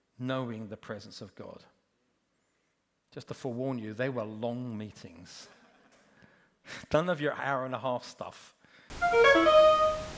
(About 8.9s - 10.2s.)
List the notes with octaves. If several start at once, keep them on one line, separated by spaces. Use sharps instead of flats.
F5
A#4
C#5
E4
D#5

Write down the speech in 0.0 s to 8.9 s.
knowing the presence of God. Just to forewarn you, they were long meetings. None of your hour and a half stuff.